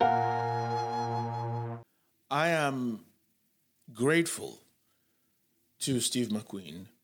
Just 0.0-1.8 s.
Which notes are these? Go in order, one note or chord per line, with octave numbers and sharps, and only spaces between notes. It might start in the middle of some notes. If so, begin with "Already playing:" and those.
A#2 A#4 F5 F#5 G#5